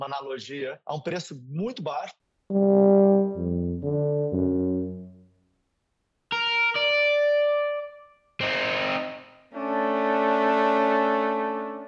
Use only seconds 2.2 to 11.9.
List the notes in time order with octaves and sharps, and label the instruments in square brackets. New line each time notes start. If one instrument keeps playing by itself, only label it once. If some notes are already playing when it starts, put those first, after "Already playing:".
[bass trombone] G3
F2
D3
F#2
[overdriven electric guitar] A#4
D5
C4 D#4
[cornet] A3 [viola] C#4 D4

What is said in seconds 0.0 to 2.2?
analogia, a um preço muito baixo.